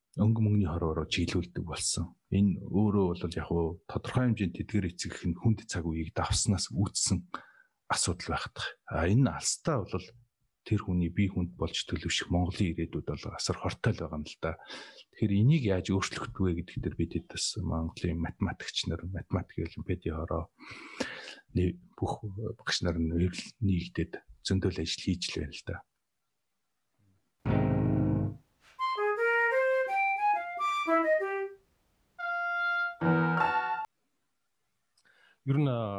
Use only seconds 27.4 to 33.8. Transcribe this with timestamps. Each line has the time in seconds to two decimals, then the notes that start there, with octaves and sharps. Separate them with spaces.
27.45 B1 G#2 C3 D#3
28.79 C6
28.97 G#4
29.16 A#4
29.51 C5
29.88 G5
30.17 G#5
30.35 F5
30.58 D6
30.87 E4
31.03 D#5
31.20 G4
32.20 F5
33.01 E2 A#4
33.37 F#4 A5 F6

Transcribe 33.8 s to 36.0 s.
Ер нь